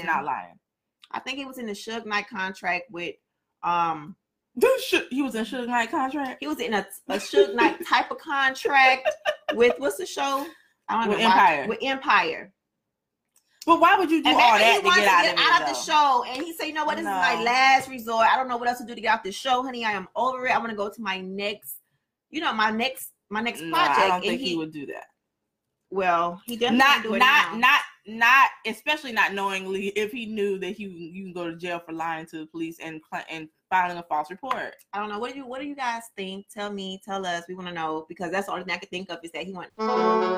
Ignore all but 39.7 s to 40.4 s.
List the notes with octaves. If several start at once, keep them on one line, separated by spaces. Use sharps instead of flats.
A3
B3
F#3 A3
F#3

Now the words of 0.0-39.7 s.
not lying. I think he was in the Suge Knight contract with um He was in a Suge Knight contract he was in a, a Suge Knight type of contract with what's the show? I don't With watch- Empire. With Empire. but why would you do And all that to get to out of out of the show. And he said, you know what, this No. is my last resort. I don't know what else to do to get off the show, honey. I am over it. I want to go to my next, you know, my next my next No, project. I don't and think he, he, would do that. well, he definitely Not, do it not, now. not, not. Especially not knowingly. If he knew that he you can go to jail for lying to the police and and filing a false report. I don't know. What do you what do you guys think? Tell me, tell us. We want to know because that's the only thing I could think of is that he wanted